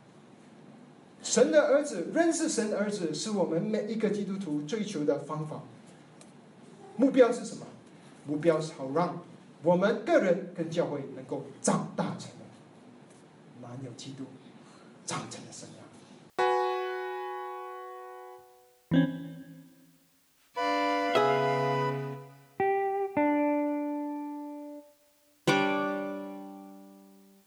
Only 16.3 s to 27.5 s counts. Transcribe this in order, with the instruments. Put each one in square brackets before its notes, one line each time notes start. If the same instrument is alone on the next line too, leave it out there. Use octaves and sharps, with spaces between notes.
[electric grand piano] F#4 B4 G#5
[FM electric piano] E3 C4 C#4
[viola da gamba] D4 D5 [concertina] B4 B5 [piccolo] F5
[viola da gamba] C#3 B3 [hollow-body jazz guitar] G#4 E5
[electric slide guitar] G4
D4
[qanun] G3 D4 C#5 D6